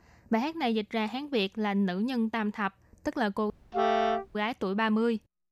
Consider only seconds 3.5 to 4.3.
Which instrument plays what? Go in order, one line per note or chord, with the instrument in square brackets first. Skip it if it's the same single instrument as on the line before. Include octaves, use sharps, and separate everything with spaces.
[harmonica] A3 [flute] G4 [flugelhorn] F5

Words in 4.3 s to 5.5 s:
gái tuổi 30.